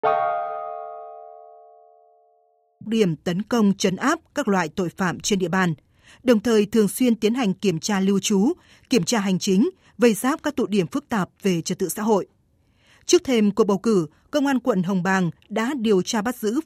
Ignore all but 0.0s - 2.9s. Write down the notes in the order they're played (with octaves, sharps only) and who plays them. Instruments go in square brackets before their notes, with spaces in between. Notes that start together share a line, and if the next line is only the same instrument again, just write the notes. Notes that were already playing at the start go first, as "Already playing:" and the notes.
[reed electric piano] A4 D#5 F5 G5 C#6 D#6